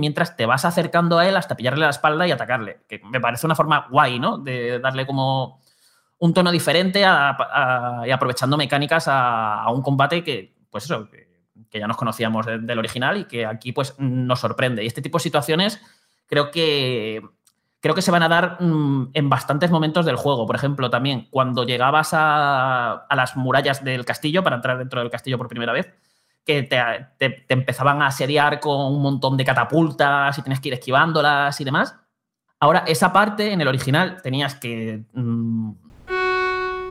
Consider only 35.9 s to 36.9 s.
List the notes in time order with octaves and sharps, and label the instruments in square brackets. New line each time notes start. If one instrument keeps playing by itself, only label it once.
[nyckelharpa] F#4